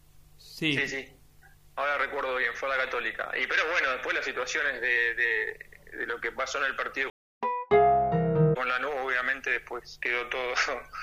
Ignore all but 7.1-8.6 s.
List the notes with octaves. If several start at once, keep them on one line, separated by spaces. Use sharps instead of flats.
B4
C2 G#4 F5
E3 A#4
D#3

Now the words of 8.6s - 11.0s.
con la NU, obviamente después quedó todo